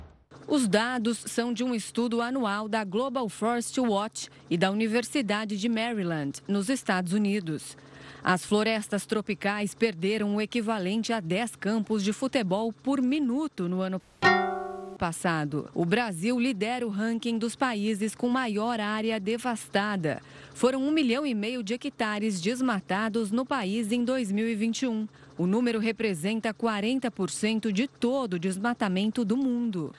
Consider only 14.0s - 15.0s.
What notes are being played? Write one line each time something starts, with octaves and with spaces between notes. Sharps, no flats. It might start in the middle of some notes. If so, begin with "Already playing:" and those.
G3 F#4 F5